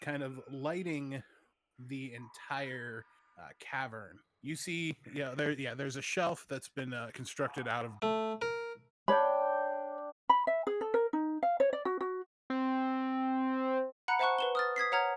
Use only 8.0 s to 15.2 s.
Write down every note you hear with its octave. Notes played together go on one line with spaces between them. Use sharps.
A3
A#4
D4 C#5 G5 B5
B5
E5
G#4
A4
A#4
D#4
F5
C#5
D5
F#4
F#4
C4
F#5 A#5 B5 F#6 C#7
C5 E5 F#5 A5 C#6 F#6
B4 E7 G7
D#6 F6 A6
D#6 G#6 B6 C7
C#5 F#5 A#5 F6 G#6